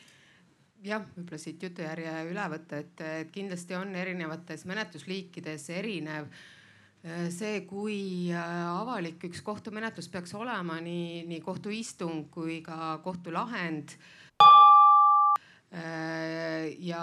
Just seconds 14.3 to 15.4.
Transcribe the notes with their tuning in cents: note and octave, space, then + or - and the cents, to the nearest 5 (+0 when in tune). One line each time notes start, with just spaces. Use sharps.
G#5 -10 D6 +0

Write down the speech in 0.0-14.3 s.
Jah, võib-olla siit jutujärje üle võtta, et, et kindlasti on erinevates menetlusliikides erinev äh, see, kui äh, avalik üks kohtumenetlus peaks olema, nii, nii kohtuistung kui ka kohtulahend